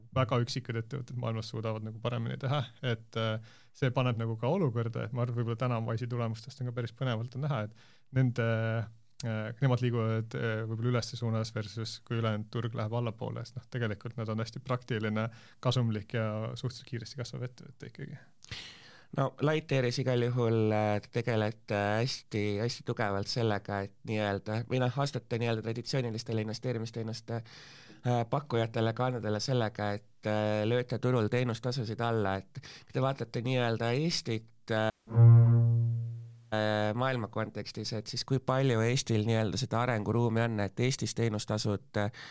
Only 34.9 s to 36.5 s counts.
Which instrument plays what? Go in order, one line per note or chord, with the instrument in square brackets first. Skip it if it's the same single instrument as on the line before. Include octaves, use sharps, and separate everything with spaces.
[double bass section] A#2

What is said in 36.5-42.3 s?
maailma kontekstis, et siis kui palju Eestil nii-öelda seda arenguruumi on, et Eestis teenustasud